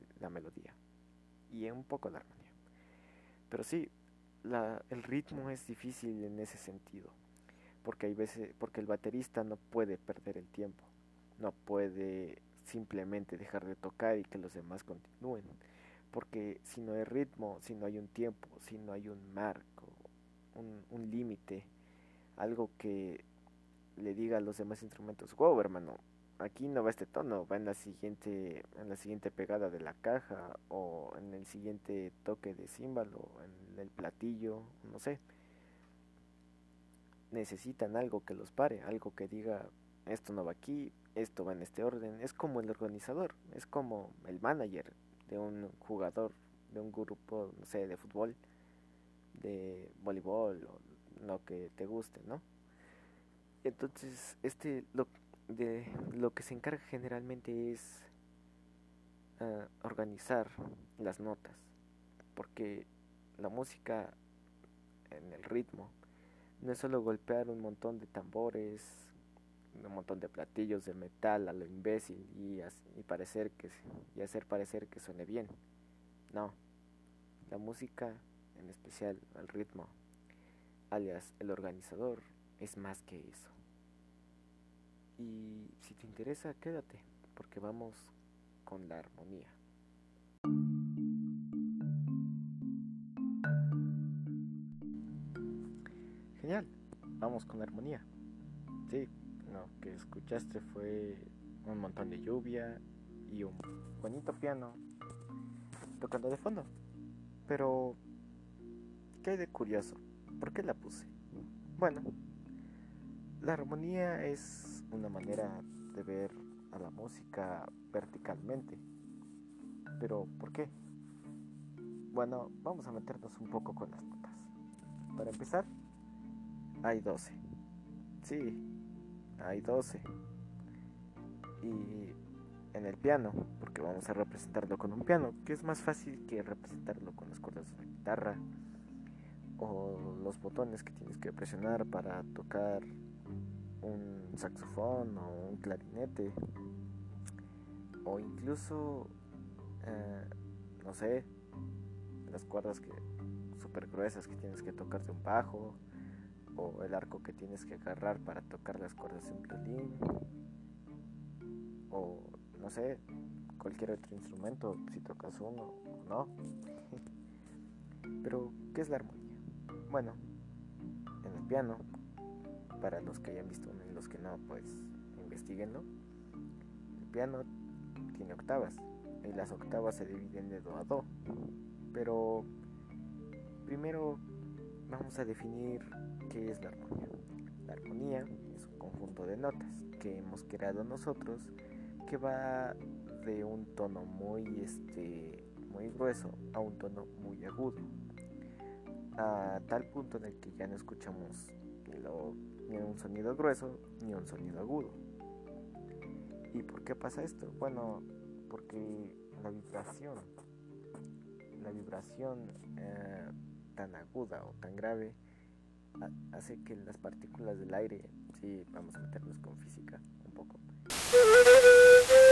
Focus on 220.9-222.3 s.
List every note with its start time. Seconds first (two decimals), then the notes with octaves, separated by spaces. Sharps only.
221.13 B4
221.23 A4
221.34 B4
221.45 B4
221.54 C5
221.62 B4
222.10 C5